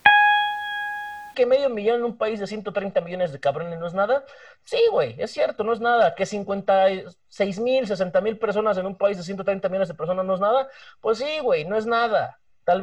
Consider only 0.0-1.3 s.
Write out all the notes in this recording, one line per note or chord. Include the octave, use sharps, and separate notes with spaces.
G#5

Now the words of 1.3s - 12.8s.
que medio millón en un país de 130 millones de cabrones no es nada. Sí, güey, es cierto, no es nada. Que 56 mil, 60 mil personas en un país de 130 millones de personas no es nada. Pues sí, güey, no es nada. Tal